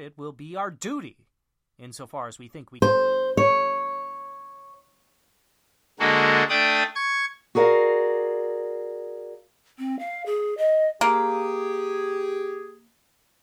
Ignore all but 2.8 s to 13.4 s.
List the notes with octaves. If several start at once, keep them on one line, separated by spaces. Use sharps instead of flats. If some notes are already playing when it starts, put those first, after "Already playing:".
C5
C#5
D3 G#3 A#3 F#4 A4
A3 D4 D5 G5 D#6
C#6 G#6
F#4 G#4 A#4 D5 F5
C4
F5
G#4
D#5
A#3 G4 G#4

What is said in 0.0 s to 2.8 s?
it will be our duty, in so far as we think we